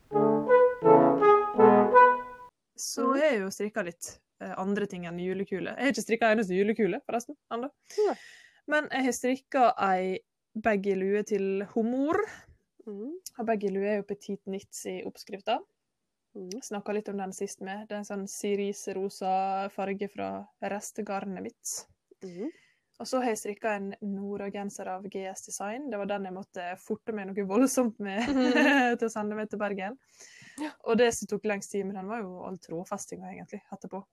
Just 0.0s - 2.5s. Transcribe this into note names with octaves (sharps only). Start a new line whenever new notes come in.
D3 A3 G#4
B4
C#3 E3 B3 A4
G#4
B2 G#3 B3 A4
B4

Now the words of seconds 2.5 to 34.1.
så har jeg jo strikka litt uh, andre ting enn julekule. Jeg har ikke strikka eneste julekule, forresten, ennå. Ja. Men jeg har strikka ei baggy lue til humor. Mm. Og Baggy lue er jo petit nits i oppskrifta. Mm. Snakka litt om den sist med. Det er en sånn siriserosa farge fra restegarnet mitt. Mm. Og så har jeg strikka en Nora-genser av GS Design. Det var den jeg måtte forte meg noe voldsomt med til å sende meg til Bergen. Ja. Og det som tok lengst tid med den, var jo all trådfestinga, egentlig, etterpå.